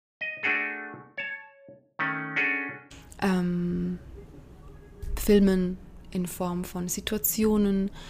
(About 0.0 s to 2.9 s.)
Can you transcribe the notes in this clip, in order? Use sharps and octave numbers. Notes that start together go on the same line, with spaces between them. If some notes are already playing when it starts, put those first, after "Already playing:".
D#5
A3 D4 F#4 G#4 A4
C#5 A5
D#3 A3 C#4
C#4 D4 F#4 G#4 A4